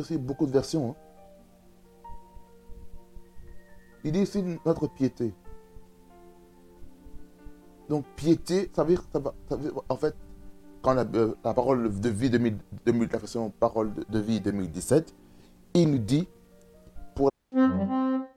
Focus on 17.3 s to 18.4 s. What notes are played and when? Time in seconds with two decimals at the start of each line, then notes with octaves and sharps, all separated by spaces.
17.54 C4
17.65 F#2
17.76 G3
17.87 C4